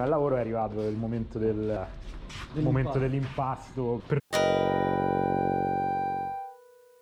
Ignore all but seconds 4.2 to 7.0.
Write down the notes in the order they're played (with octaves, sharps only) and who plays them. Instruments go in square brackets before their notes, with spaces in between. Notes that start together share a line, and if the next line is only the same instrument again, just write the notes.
[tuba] F#1 [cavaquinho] A#4 B4 D#5 [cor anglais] G5